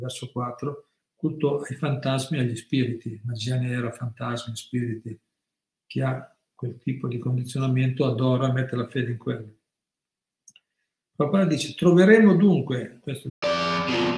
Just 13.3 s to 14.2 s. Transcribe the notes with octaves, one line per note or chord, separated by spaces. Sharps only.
F2 D5
B2 F3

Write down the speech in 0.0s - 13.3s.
verso 4, culto ai fantasmi e agli spiriti, magia nera, fantasmi, spiriti. Chi ha quel tipo di condizionamento adora, mette la fede in quello. Papà dice, troveremo dunque, questo è